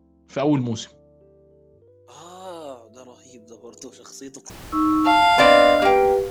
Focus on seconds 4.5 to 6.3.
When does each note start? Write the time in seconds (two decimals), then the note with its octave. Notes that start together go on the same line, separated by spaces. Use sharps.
4.72 D#4 C#6 E6
5.06 F5 A5
5.38 B3 C4 D4 D5 D#5
5.82 A#3 G4 B4 G5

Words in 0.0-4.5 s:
في أول موسم آه ده رهيب ده برضه شخصيته.